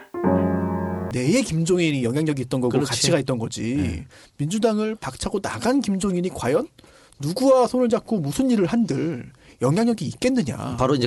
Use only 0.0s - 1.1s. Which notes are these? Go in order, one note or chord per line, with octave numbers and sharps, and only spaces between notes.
F4
F#2 F3 G#3 C#4 F#4